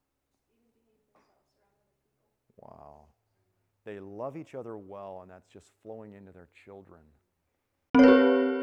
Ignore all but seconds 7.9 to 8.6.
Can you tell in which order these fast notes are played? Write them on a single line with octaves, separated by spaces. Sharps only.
C4 C#5 B4 G4